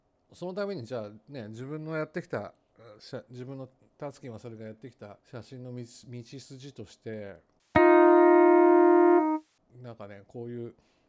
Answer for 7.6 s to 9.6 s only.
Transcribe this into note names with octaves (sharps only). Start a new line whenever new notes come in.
D#4 F4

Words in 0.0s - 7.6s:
そのためにじゃあね自分のやってきた写自分の辰木勝がやってきた写真の道道筋として